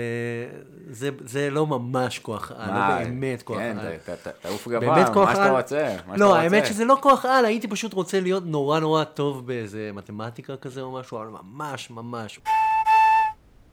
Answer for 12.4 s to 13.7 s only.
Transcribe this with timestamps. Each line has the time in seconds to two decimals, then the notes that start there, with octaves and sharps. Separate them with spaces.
12.47 A5
12.86 A5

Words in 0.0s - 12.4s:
אה, זה, זה לא ממש כוח על, לא באמת כוח כן, על. ת- תעוף גבוה, מה שאתה רוצה. מה שאתה לא, האמת. שזה לא כוח על, הייתי פשוט רוצה להיות נורא נורא טוב באיזה מתמטיקה כזה או משהו, אבל ממש ממש